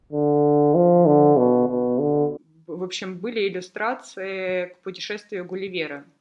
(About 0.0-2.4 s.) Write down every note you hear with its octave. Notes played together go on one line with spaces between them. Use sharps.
D3
F3
D3
B2
B2
D3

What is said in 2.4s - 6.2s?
в общем, были иллюстрации к путешествию Гулливера.